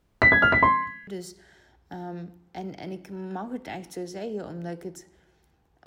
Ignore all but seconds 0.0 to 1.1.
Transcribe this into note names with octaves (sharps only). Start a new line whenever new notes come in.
B6
G#6
F6
B6
C6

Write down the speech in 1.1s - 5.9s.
Dus, um, en, en ik mag het echt zo zeggen, omdat ik het,